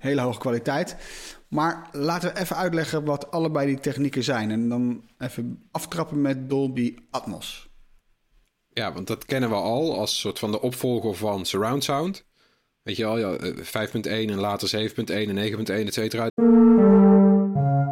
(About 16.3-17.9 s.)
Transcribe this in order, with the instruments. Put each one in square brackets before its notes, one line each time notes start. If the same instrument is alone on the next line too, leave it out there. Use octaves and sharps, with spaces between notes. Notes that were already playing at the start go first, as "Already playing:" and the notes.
[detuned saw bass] A#3 [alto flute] A4
[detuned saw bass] G3
[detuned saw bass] C#3 [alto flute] F5